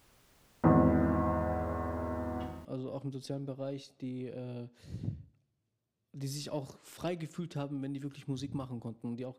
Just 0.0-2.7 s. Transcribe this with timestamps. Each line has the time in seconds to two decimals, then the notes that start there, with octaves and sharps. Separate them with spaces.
0.64 G#1 E2 G#2 E3